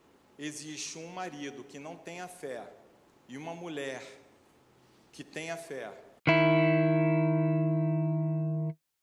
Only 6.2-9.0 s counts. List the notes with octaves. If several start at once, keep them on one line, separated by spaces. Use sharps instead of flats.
D#3 E4